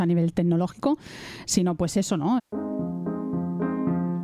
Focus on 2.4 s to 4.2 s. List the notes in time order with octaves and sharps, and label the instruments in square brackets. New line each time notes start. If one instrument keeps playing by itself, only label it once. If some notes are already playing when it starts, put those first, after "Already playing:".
[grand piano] G#3 C4 D#4
F3
G#3 C4 D#4
F3
G#3 C4 D#4
F3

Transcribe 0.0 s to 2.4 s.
a nivel tecnológico, sino pues eso, ¿no?